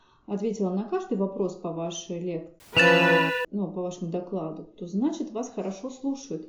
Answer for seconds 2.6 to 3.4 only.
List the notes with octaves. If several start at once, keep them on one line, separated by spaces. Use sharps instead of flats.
E3 F3 C#4 B4 A6 E7 F7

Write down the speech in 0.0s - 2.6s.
ответила на каждый вопрос по, вашей лек...